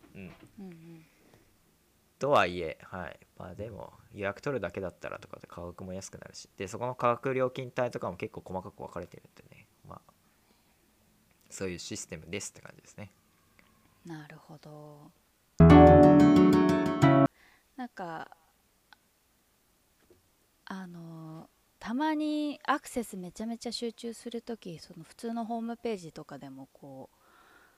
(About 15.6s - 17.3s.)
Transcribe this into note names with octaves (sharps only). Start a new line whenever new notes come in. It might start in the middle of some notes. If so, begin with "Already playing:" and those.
Already playing: E2 E4 G#4
F#3 D4 F#4
D3
F#3
A3
F#3
F#3
A3
A3
C#3 C#4 E4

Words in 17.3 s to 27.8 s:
なんかあのたまにアクセスめちゃめちゃ集中するときその普通のホームページとかでもこう